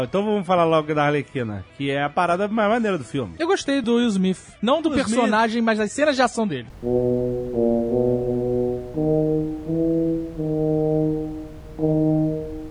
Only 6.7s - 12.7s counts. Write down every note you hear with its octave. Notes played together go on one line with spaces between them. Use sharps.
B2
A#2
B2
B2
D#3
E3
D#3
D#3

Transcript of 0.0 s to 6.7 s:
Então vamos falar logo da Arlequina, que é a parada mais maneira do filme. Eu gostei do Will Smith. Não do Will personagem, mas das cenas de ação dele.